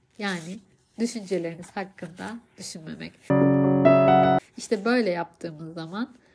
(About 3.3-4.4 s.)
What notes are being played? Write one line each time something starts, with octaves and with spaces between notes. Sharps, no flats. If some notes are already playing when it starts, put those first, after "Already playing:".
Already playing: C#3 F#3 D5
C#3
F#3
C#3 E5
F#3 F#5
F#5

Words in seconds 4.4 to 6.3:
İşte böyle yaptığımız zaman